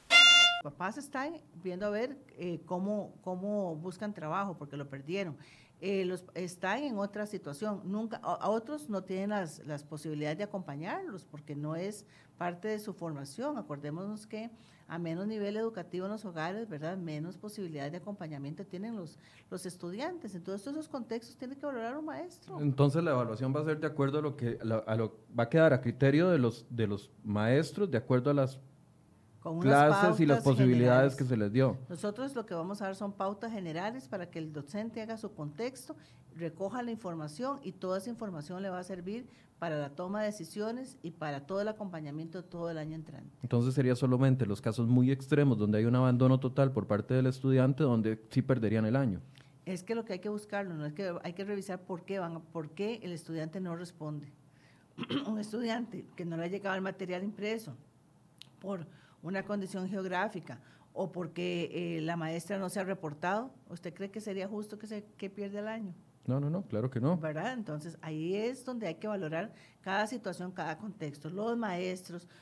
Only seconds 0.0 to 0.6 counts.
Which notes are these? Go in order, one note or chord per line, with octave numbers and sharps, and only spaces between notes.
F5